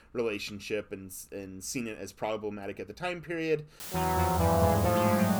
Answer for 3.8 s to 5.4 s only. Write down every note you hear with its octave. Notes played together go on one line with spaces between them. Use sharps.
E2 E3 F#3
F2 F3
G2 E3 G3
G#2 G#3
A2 F3 A3
G#2 G#3
G2 G3
F#3